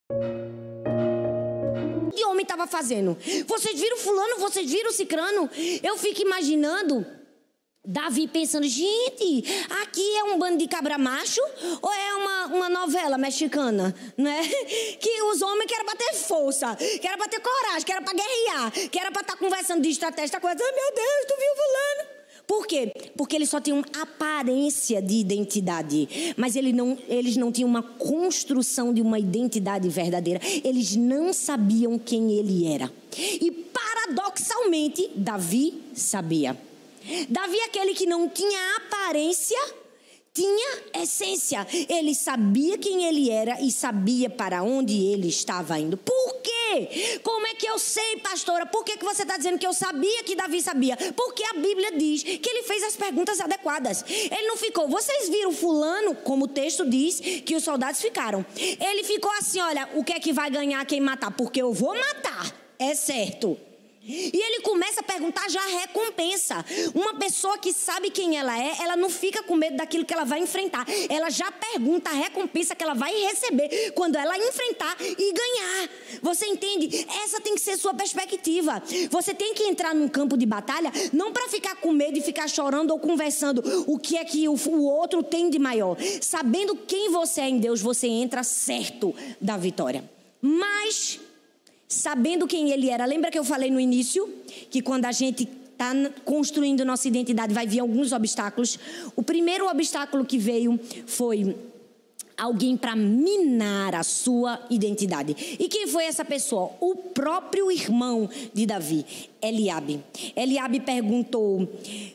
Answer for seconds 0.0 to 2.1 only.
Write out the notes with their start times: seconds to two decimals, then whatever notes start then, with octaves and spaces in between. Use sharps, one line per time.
0.10 A#2 C#5
0.86 A#2 D#5
1.24 D#5
1.62 A#2 C#5
1.82 D#4
1.92 E4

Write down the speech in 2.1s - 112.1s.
de homem estava fazendo? Vocês viram fulano, vocês viram cicrano? Eu fico imaginando Davi pensando, gente, aqui é um bando de cabra macho ou é uma, uma novela mexicana, né? Que os homens querem bater força, querem bater coragem, querem para guerrear, querem para estar tá conversando de estratégia, coisa. Ai, meu Deus, tu viu fulano? Por quê? Porque eles só tinham aparência de identidade, mas não, eles não tinham uma construção de uma identidade verdadeira. Eles não sabiam quem ele era. E paradoxalmente, Davi sabia. Davi, aquele que não tinha aparência, tinha essência. Ele sabia quem ele era e sabia para onde ele estava indo. Por quê? Como é que eu sei, pastora? Por que, que você está dizendo que eu sabia que Davi sabia? Porque a Bíblia diz que ele fez as perguntas adequadas. Ele não ficou, vocês viram Fulano, como o texto diz, que os soldados ficaram. Ele ficou assim: olha, o que é que vai ganhar quem matar? Porque eu vou matar, é certo. E ele começa a perguntar já recompensa. Uma pessoa que sabe quem ela é, ela não fica com medo daquilo que ela vai enfrentar. Ela já pergunta a recompensa que ela vai receber quando ela enfrentar e ganhar. Você entende? Essa tem que ser sua perspectiva. Você tem que entrar num campo de batalha não para ficar com medo e ficar chorando ou conversando o que é que o, o outro tem de maior. Sabendo quem você é em Deus, você entra certo da vitória. Mas sabendo quem ele era. Lembra que eu falei no início que quando a gente está construindo nossa identidade vai vir alguns obstáculos. O primeiro obstáculo que veio foi alguém para minar a sua identidade. E quem foi essa pessoa? O próprio irmão de Davi, Eliabe. Eliabe perguntou: